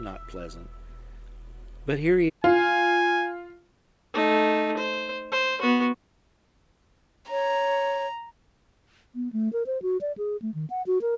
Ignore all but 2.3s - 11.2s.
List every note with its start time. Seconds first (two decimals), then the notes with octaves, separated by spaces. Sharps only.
2.44 F4 G#5
4.14 A3 D#4
4.77 C5
5.32 C5
5.61 B3 F#4
7.30 C#5 A#5
9.15 B3
9.33 A3
9.53 A#4
9.66 C5
9.82 F#4
10.01 D5
10.18 G#4
10.42 A3
10.54 D#3
10.70 F#5
10.87 F#4
11.02 A#4